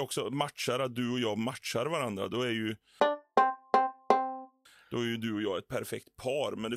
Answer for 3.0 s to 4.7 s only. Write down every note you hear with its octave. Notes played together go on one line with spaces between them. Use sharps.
D4
C4
C4
C4